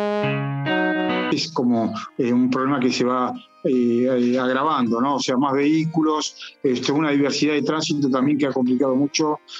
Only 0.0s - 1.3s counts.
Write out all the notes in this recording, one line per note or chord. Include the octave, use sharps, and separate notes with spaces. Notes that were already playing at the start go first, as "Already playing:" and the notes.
Already playing: G#3
C#3
F#3 D#4
F#3
B3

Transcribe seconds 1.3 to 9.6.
es como eh, un problema que se va eh, agravando, ¿no? O sea, más vehículos, este, una diversidad de tránsito también que ha complicado mucho,